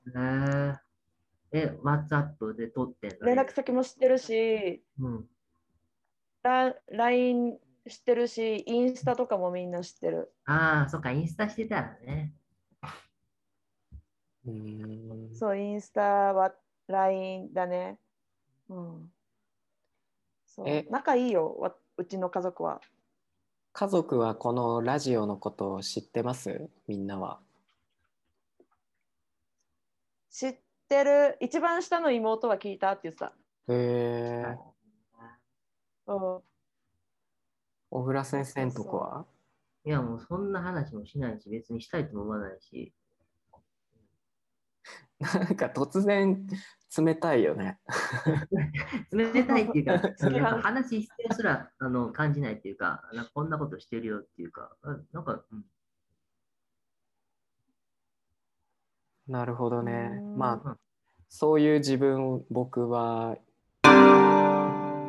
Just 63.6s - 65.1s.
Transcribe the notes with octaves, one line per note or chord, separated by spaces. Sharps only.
D3 G3 C4 D4 G4 A#4 D5